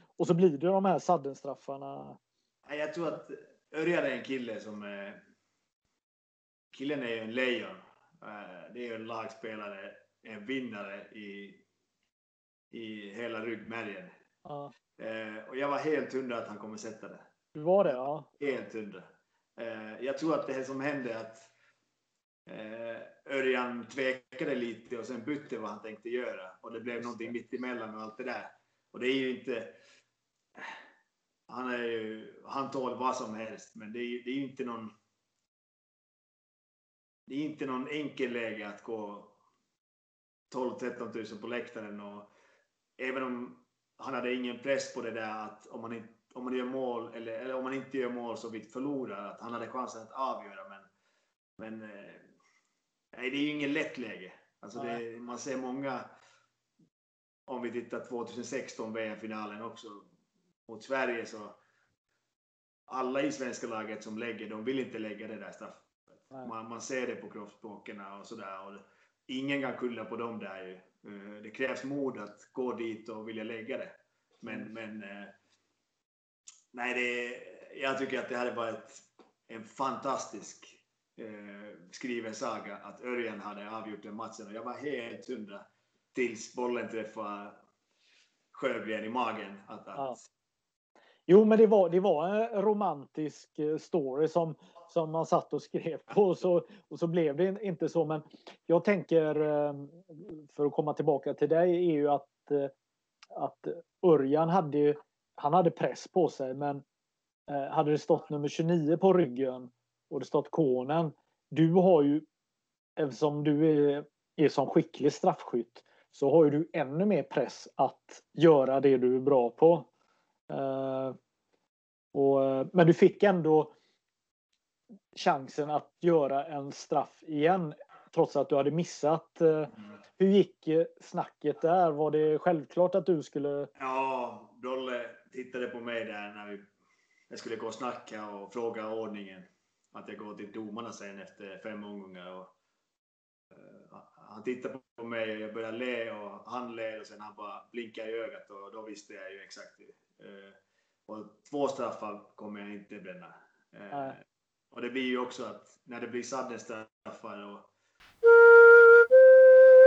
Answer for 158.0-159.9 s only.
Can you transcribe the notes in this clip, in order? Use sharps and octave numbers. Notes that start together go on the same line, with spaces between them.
A#4
C5